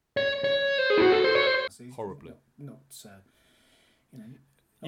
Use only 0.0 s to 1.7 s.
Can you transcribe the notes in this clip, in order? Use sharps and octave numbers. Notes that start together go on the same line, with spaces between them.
C#5
C#5
C5
G#4
E4
F#4
A4
C5
C#5
C5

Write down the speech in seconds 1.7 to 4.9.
So he's Horribly. not, not uh, you know. not-